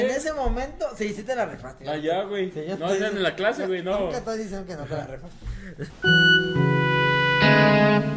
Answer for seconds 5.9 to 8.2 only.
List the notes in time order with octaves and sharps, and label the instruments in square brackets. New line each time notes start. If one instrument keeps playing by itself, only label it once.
[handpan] E3 F#3 F#4 [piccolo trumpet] F#6
[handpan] C#3 E3 F#4 [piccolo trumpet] B4
[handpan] D3 A3 C4 [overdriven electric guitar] G#3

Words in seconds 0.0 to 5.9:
En ese momento, sí, sí te la rifaste. Allá, güey. Sí, yo No, estoy era en la clase, güey, no. Nunca estoy diciendo que no te la rifaste.